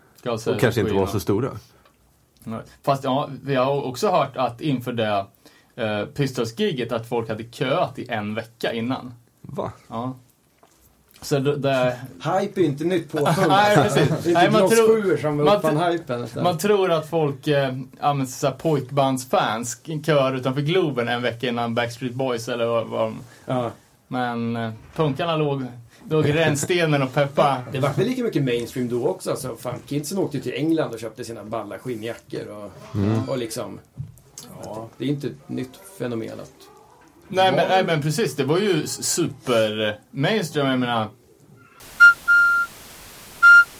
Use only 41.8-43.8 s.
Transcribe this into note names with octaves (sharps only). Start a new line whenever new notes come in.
F6
F6
F6